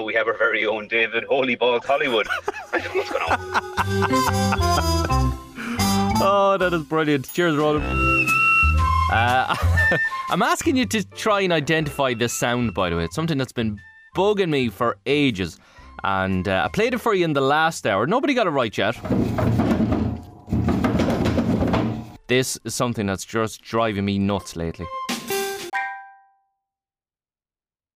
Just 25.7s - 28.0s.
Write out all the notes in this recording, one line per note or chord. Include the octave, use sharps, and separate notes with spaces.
G5 B5 G6 A#6 C7 D7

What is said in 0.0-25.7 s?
we have our very own David Holy Balls Hollywood. I don't know what's going on. Oh, that is brilliant. Cheers, Roland. Uh, I'm asking you to try and identify this sound, by the way. It's something that's been bugging me for ages. And uh, I played it for you in the last hour. Nobody got it right yet. This is something that's just driving me nuts lately.